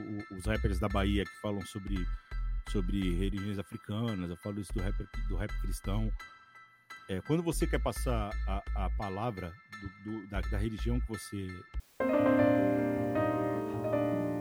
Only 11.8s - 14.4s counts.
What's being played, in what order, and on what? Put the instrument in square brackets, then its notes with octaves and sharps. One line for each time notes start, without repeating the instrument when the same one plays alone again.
[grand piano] A#3 C4 C5
D#5
D4 D5
A#2
C4 C5
A#2 D4 D5
G3
A#3
A#2
A#2 D#4 D#5
G3
A3
A#2
D#5
A#2 D4 D5
F3